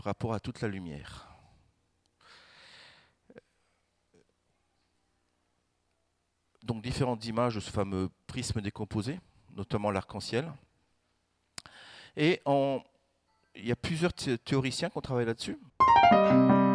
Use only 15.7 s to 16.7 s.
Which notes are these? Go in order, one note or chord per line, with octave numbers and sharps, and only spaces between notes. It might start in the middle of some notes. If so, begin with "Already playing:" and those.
C6
A#5
G5
F5
G3 D#5
C3
G3